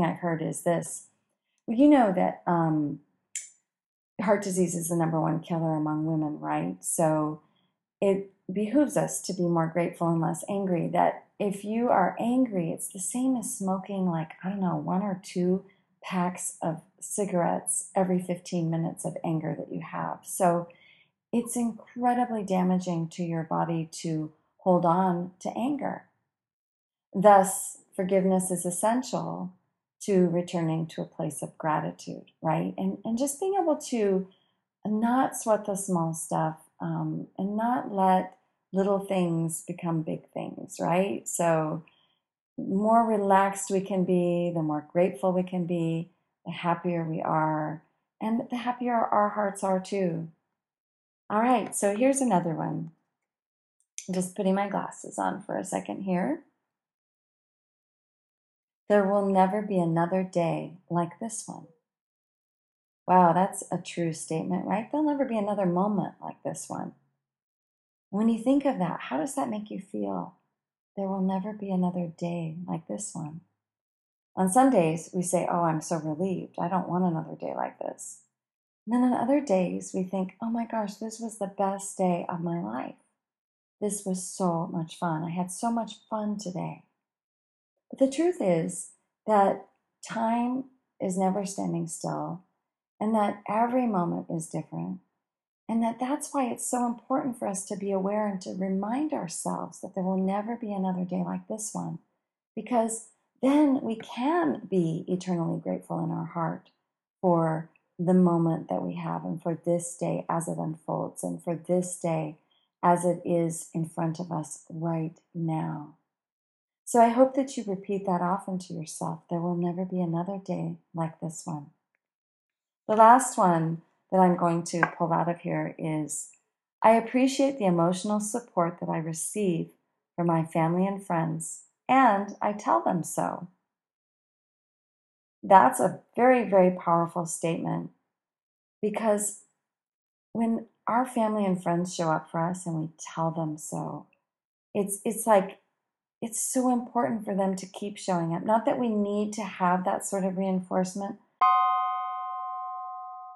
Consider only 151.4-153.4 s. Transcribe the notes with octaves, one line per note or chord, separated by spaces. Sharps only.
F#5 C6 D#6